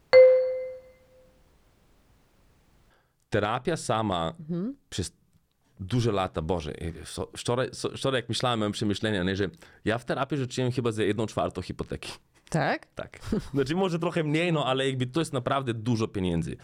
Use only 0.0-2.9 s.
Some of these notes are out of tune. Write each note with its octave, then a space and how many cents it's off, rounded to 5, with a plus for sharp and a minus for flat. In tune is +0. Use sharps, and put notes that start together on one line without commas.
C5 -30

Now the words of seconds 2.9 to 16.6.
terapia sama przez duże lata, Boże, so- wczoraj, wczoraj jak myślałem, miałem przemyślenia, nie, że ja w terapii rzuciłem chyba za jedną czwartą hipoteki. Tak? Tak. Znaczy może trochę mniej, no ale jakby to jest naprawdę dużo pieniędzy.